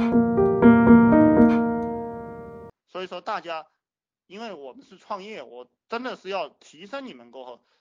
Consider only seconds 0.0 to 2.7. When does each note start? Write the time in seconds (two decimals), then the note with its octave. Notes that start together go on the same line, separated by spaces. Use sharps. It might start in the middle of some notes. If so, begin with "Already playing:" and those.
Already playing: A#3
0.12 A#3
0.37 G4
0.62 A#3
0.87 A#3
1.12 D#4
1.37 A#3